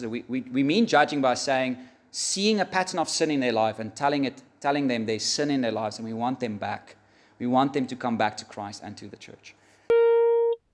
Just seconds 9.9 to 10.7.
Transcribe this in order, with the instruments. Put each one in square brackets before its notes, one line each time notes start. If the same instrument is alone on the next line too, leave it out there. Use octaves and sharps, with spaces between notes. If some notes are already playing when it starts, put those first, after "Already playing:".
Already playing: [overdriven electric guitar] A#4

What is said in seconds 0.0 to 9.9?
We, we, we mean judging by saying, seeing a pattern of sin in their life and telling, it, telling them there's sin in their lives and we want them back. We want them to come back to Christ and to the church.